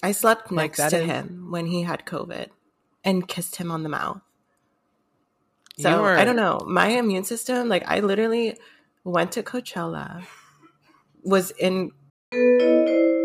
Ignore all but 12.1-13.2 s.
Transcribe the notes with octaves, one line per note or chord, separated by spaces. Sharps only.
B3 A4 B4
E4 C#5 D#5
E4 C5 D5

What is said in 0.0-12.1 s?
I slept like next to is... him when he had covid and kissed him on the mouth so are... i don't know my immune system like i literally went to coachella was in